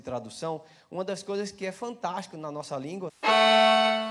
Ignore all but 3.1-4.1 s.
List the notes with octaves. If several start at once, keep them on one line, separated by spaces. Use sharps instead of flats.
A3 F#5